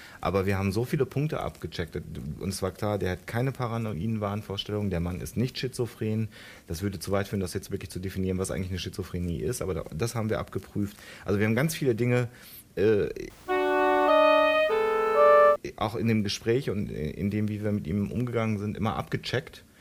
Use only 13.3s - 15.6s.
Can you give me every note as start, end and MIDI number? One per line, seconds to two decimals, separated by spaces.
13.49 14.66 62
13.49 14.05 66
14.08 14.65 75
14.70 15.51 56
14.70 15.51 59
14.70 15.51 69
15.16 15.53 74